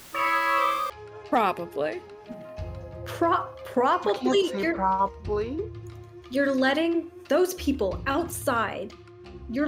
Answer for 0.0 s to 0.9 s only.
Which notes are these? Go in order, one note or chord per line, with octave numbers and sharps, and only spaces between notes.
E4 C#5 D#6
C5 D6